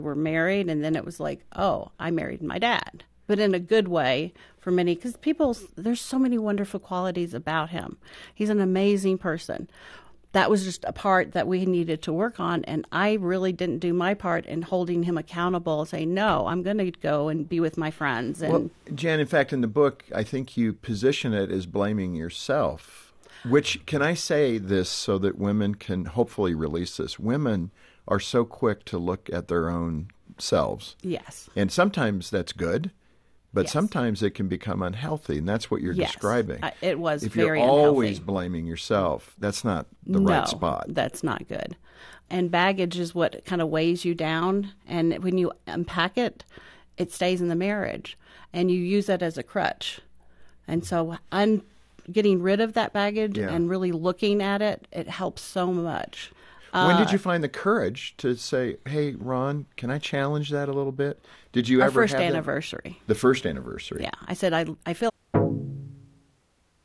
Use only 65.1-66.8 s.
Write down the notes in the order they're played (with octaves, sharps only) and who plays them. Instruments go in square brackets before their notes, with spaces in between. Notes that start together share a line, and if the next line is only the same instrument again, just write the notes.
[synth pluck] G#1 A2 C#3 E3